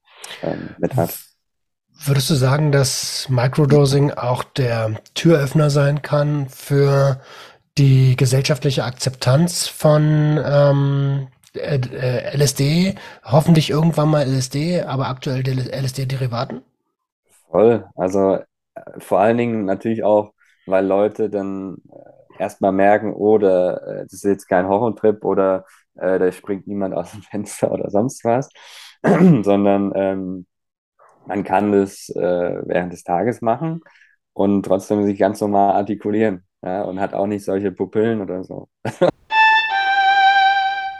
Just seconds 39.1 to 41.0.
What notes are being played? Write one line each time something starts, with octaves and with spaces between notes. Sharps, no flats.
A5
G5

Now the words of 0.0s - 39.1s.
ähm, mit hat. Würdest du sagen, dass Microdosing auch der Türöffner sein kann für die gesellschaftliche Akzeptanz von ähm, äh, LSD? Hoffentlich irgendwann mal LSD, aber aktuell LSD-Derivaten? Voll. Also äh, vor allen Dingen natürlich auch, weil Leute dann äh, erstmal merken, oh, da, äh, das ist jetzt kein Horrortrip oder äh, da springt niemand aus dem Fenster oder sonst was, sondern ähm, man kann das äh, während des Tages machen und trotzdem sich ganz normal artikulieren ja, und hat auch nicht solche Pupillen oder so.